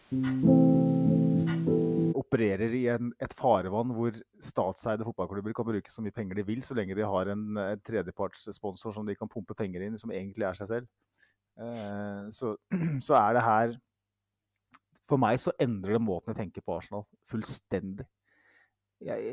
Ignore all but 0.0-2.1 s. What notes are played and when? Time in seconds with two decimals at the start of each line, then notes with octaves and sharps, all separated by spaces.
0.11 C3
0.43 E3 A3 C4
0.73 C3
1.05 E3 A3 C4
1.35 E3
1.66 G3 B3 E4 A4
1.97 E3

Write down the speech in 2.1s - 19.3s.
opererer i en, et farevann hvor statseide fotballklubber kan bruke så mye penger de vil, så lenge de har en tredjepartssponsor som de kan pumpe penger inn, som egentlig er seg selv. Eh, så, så er det her For meg så endrer det måten jeg tenker på Arsenal fullstendig. Jeg,